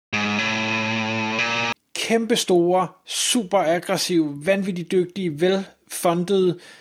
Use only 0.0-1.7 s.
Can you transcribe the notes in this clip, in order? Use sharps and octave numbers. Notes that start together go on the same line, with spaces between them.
G#2
A2
A#2